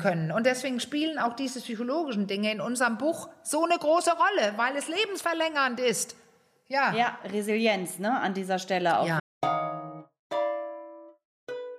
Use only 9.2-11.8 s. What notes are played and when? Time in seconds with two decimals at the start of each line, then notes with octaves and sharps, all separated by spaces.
9.43 D#3 E3 D#4 C#5 F5 F#5
10.31 E4 D5 F5
11.48 B4